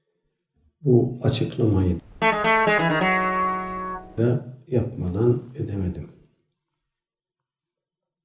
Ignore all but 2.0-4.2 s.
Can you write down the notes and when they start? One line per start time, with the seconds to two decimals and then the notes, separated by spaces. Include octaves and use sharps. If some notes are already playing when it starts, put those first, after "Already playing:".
2.22 A3
2.32 G#3
2.44 A3
2.67 G#3
2.79 E3
2.90 D#3
3.01 F#3